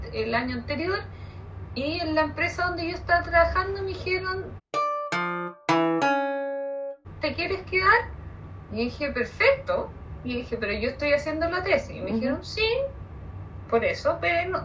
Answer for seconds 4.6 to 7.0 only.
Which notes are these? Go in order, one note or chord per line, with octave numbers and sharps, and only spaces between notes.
D5
F3
E3
C#4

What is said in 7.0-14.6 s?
¿te quieres quedar? Y dije, perfecto. Y dije, pero yo estoy haciendo la tesis. Y me dijeron, sí, por eso, pero